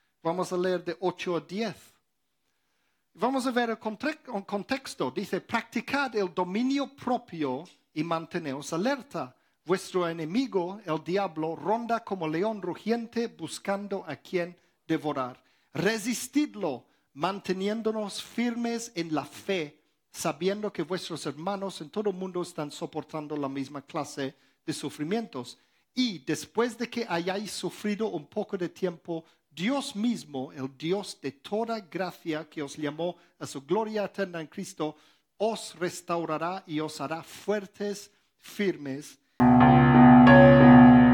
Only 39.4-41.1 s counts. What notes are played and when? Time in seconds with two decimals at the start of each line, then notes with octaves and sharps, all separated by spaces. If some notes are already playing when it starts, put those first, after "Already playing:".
Already playing: C#2 B2
39.60 C#2
39.94 B2
40.27 C#2 C#5
40.60 B2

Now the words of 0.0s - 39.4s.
vamos a leer de 8 a 10. Vamos a ver el conte- el contexto. Dice, practicad el dominio propio y manteneos alerta. Vuestro enemigo, el diablo, ronda como león rugiente buscando a quien devorar. Resistidlo, manteniéndonos firmes en la fe, sabiendo que vuestros hermanos en todo el mundo están soportando la misma clase de sufrimientos. Y después de que hayáis sufrido un poco de tiempo, Dios mismo, el Dios de toda gracia que os llamó a su gloria eterna en Cristo, os restaurará y os hará fuertes, firmes